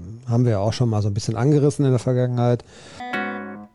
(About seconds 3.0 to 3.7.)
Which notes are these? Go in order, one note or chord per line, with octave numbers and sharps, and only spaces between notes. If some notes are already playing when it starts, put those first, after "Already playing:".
Already playing: B3
G#2 C#4 F#4